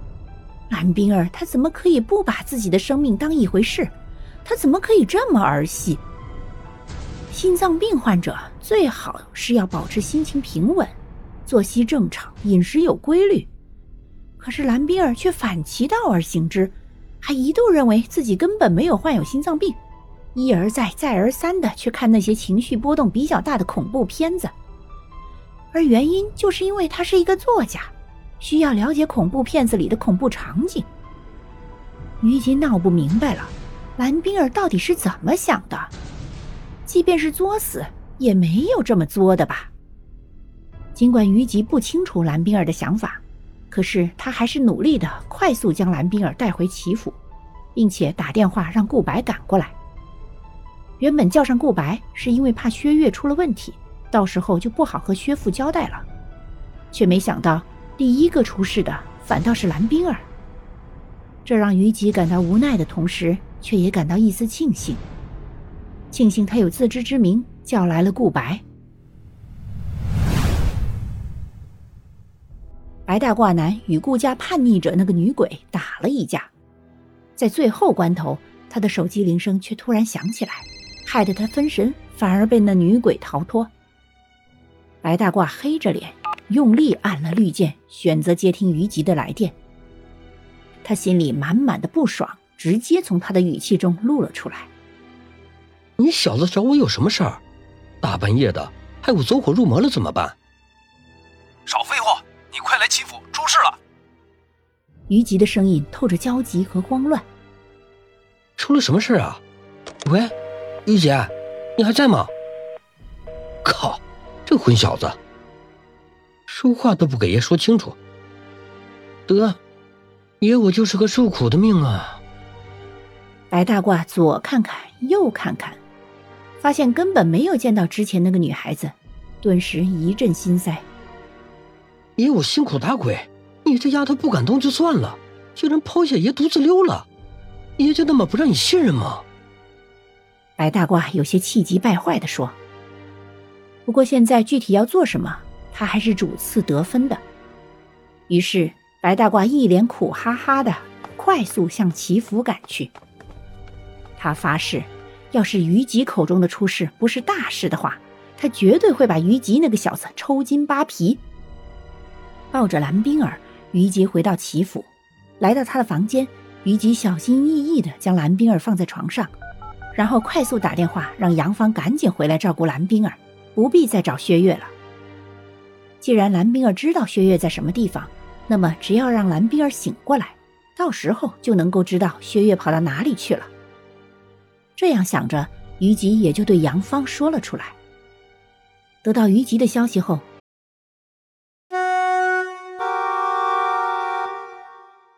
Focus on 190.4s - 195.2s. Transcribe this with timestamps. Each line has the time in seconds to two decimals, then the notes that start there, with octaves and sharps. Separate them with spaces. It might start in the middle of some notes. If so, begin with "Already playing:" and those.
191.72 F#4
192.80 F#4 G4 A#4 D6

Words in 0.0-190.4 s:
蓝冰儿，她怎么可以不把自己的生命当一回事？她怎么可以这么儿戏？心脏病患者最好是要保持心情平稳。作息正常，饮食有规律，可是蓝冰儿却反其道而行之，还一度认为自己根本没有患有心脏病，一而再、再而三的去看那些情绪波动比较大的恐怖片子，而原因就是因为他是一个作家，需要了解恐怖片子里的恐怖场景。于吉闹不明白了，蓝冰儿到底是怎么想的？即便是作死，也没有这么作的吧？尽管于吉不清楚蓝冰儿的想法，可是他还是努力的快速将蓝冰儿带回齐府，并且打电话让顾白赶过来。原本叫上顾白是因为怕薛岳出了问题，到时候就不好和薛父交代了，却没想到第一个出事的反倒是蓝冰儿。这让于吉感到无奈的同时，却也感到一丝庆幸，庆幸他有自知之明，叫来了顾白。白大褂男与顾家叛逆者那个女鬼打了一架，在最后关头，他的手机铃声却突然响起来，害得他分神，反而被那女鬼逃脱。白大褂黑着脸，用力按了绿键，选择接听于吉的来电。他心里满满的不爽，直接从他的语气中露了出来：“你小子找我有什么事儿？大半夜的，害我走火入魔了怎么办？”少废事了！于吉的声音透着焦急和慌乱。出了什么事啊？喂，于姐，你还在吗？靠，这混小子，说话都不给爷说清楚。得，爷我就是个受苦的命啊！白大褂左看看右看看，发现根本没有见到之前那个女孩子，顿时一阵心塞。爷我辛苦打鬼，你这丫头不敢动就算了，竟然抛下爷独自溜了，爷就那么不让你信任吗？白大褂有些气急败坏的说。不过现在具体要做什么，他还是主次得分的。于是白大褂一脸苦哈哈的，快速向祈福赶去。他发誓，要是于吉口中的出事不是大事的话，他绝对会把于吉那个小子抽筋扒皮。抱着蓝冰儿，于吉回到齐府，来到他的房间，于吉小心翼翼地将蓝冰儿放在床上，然后快速打电话让杨芳赶紧回来照顾蓝冰儿，不必再找薛岳了。既然蓝冰儿知道薛岳在什么地方，那么只要让蓝冰儿醒过来，到时候就能够知道薛岳跑到哪里去了。这样想着，于吉也就对杨芳说了出来。得到于吉的消息后。